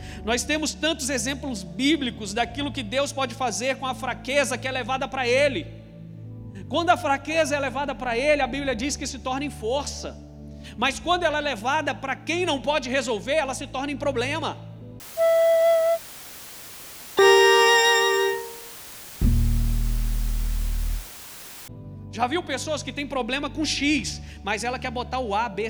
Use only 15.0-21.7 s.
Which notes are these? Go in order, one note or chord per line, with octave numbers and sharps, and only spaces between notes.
E5
G4 A#4 A#6
D#1 A#3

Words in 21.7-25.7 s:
Já viu pessoas que têm problema com X, mas ela quer botar o A, B,